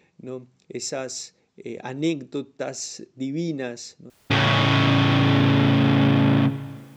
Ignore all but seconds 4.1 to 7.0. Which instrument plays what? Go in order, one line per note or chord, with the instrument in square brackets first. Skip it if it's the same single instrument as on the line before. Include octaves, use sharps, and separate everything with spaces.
[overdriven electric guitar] A2 C#3